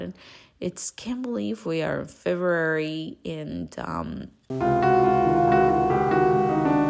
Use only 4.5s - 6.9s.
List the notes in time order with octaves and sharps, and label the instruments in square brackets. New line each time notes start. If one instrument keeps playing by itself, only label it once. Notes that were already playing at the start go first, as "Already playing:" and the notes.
Already playing: [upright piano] C3
C#2 F4
C#2 F#4
C#2 F4
D#3
F4
C#2 F#4
D#3 F#4
C#2 G4
D#3 F#4
C#2
D#4
D#3
D4